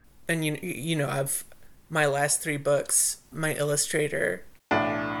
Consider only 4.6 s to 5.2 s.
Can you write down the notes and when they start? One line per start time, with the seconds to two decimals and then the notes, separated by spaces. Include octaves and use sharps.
4.71 B1 A2 E3 D4